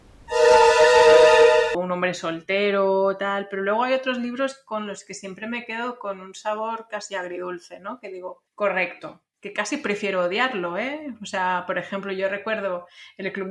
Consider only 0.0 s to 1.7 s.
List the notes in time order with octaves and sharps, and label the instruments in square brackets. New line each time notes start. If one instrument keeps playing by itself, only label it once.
[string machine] A#4 B4 D#5 A5 A#5